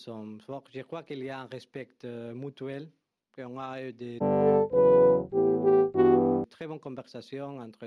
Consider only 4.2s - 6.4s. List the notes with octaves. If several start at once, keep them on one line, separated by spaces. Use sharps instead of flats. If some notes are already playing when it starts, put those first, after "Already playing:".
Already playing: G2 D3 G3 B3
A4
E2 C#3 F#3 B4
A2 E3 B3 G4
G4
G2 E3 G3 B3 F#4